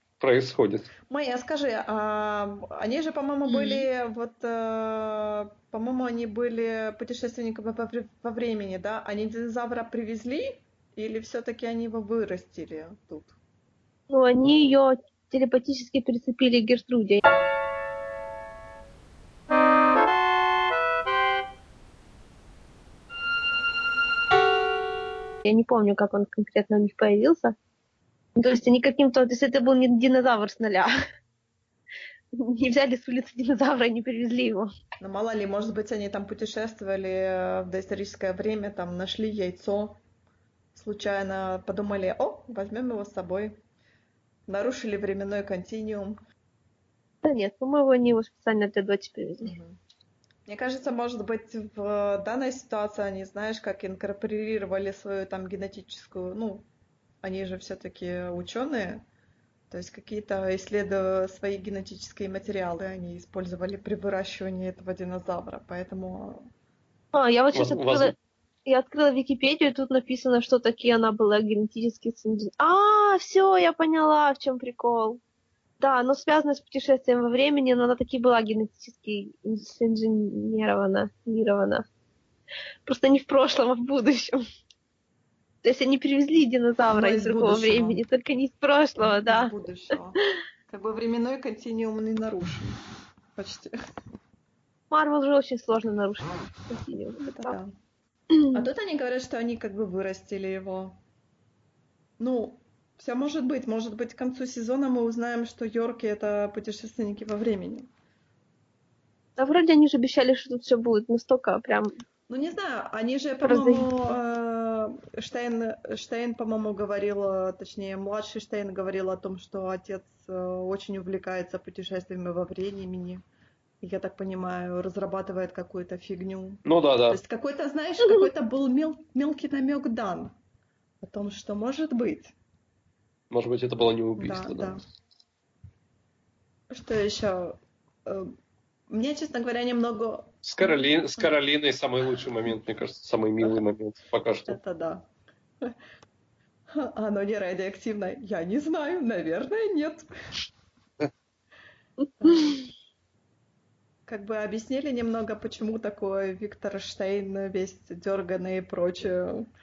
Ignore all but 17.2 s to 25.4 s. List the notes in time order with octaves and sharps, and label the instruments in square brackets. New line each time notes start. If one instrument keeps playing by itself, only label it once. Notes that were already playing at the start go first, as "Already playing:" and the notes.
[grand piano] C#5 E5 A5 F6
[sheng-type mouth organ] C4 D#4 C5 D5 D#5
D#4 F4 A4 C5 C#5
F#4 A5 C6
B4 E5
G4 C5 G5 C6 F#6
[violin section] F6
[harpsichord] F#4 G4 A4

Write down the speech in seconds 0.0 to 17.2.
происходит. Майя, скажи, а они же, по-моему, Мгм. были вот, э, по-моему, они были путешественниками вре- во времени, да? Они динозавра привезли или все-таки они его вырастили тут? Ну, они ее телепатически прицепили к Гертруде.